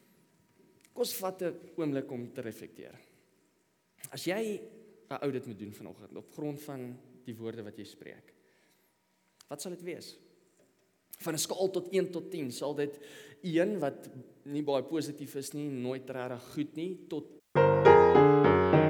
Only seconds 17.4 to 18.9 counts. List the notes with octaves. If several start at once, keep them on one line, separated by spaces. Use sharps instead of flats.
G1 A#4 C5
F2 G#4 A#4
D3 G#4
F#2
D#3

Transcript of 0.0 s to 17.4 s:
Kom ons vat 'n oomblik om te reflekteer. As jy 'n audit moet doen vanoggend op grond van die woorde wat jy spreek. Wat sal dit wees? van 'n skaal tot 1 tot 10 sal dit 1 wat nie baie positief is nie, nooit regtig goed nie, tot